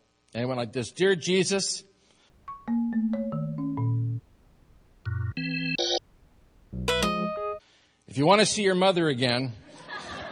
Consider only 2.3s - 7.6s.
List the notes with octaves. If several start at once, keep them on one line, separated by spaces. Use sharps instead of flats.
C#6
A#3
A3
C#5
D#3
C#4
A#2
F#2 A#2
E3 C4
F4 B4 C#5 D#5 F#5 G5
B1
B4 E5
F3 G#3 D#5
G#4 D#6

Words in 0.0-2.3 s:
And it went like this. Dear Jesus,